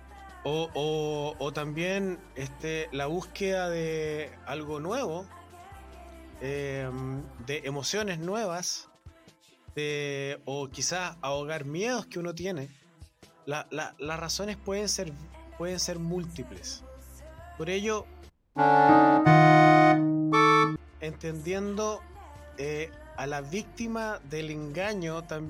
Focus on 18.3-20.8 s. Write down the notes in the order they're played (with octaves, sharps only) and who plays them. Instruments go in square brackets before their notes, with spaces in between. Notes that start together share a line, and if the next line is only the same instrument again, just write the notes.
[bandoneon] D3 C#4 D4
[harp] D#4
[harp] D#3 [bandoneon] F4 D#5 F#5
[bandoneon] A4 C#6 D6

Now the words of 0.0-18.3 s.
o, o, también este, la búsqueda de algo nuevo, em, de emociones nuevas, o quizás ahogar miedos que uno tiene, las razones pueden ser, pueden ser múltiples. Por ello,